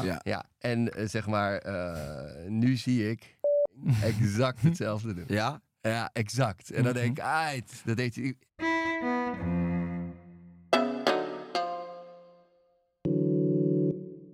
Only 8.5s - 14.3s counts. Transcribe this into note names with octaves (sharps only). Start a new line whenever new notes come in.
E4
B3
F2
C#3 B3 E5
D3 F#3 D#4
F3
D3 E3 F#3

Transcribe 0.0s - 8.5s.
Ja. Ja, en zeg maar, eh, nu zie ik exact hetzelfde doen. Ja? Ja, exact. En dan Mhm. denk ik, ah, het- dat deed hij.